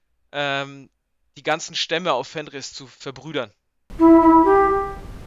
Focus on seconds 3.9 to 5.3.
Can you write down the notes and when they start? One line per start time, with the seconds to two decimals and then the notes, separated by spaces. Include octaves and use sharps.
3.99 E4
4.22 E4
4.45 G4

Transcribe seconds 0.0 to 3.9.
ähm, die ganzen Stämme auf Fenris zu verbrüdern.